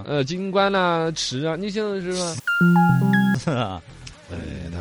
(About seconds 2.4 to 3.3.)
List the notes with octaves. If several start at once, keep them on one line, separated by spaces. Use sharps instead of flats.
F6
F3
G#5
C3
G3
G#6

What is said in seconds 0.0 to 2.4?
呃，景观啦、吃啊，你想是吧？